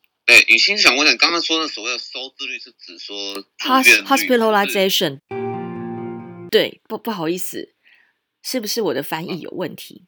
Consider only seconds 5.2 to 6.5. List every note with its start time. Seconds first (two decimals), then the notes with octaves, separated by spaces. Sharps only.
5.31 A#2 G4
5.54 F3
5.76 A#2
5.98 F3
6.20 F3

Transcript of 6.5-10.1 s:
对，不不好意思，是不是我的翻译有问题？